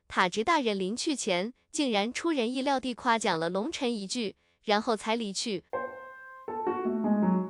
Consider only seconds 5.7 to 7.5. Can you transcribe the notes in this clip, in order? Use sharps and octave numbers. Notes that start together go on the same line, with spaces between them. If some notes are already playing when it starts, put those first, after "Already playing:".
C5
A4
F#4
A3
G#3
F#3